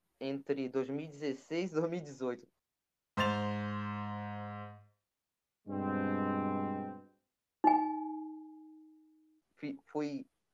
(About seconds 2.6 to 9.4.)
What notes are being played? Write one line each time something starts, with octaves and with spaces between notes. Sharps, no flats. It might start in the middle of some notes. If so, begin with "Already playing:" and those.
G#2 C5 C6 A6 F7
G2 B2 G#3 C4
D#4 G#5